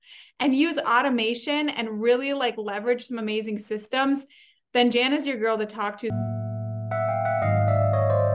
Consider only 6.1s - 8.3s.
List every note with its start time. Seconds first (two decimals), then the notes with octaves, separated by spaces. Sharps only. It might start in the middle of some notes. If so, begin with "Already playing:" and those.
Already playing: A2 F#3 A#3 E5 F#5
6.91 E5 F#5
7.08 F5 G5
7.25 E5 F#5
7.42 G#2 D#3 F#3 D#5 F5
7.68 D5 E5
7.93 C#5 D#5
8.10 C5 D5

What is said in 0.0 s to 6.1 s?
and use automation and really like leverage some amazing systems, then Jan is your girl to talk to.